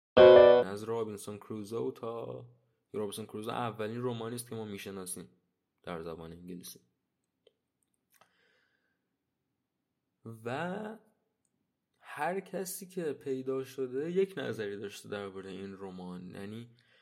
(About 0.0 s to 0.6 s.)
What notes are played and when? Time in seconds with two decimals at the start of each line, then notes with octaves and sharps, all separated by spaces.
0.17 B2 C5
0.36 D5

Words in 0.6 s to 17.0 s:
از رابینسون کروزو تا رابینسون کروزو اولین رومانی است که ما می‌شناسیم در زبان انگلیسی. و هر کسی که پیدا شده یک نظری داشته درباره این رمان. یعنی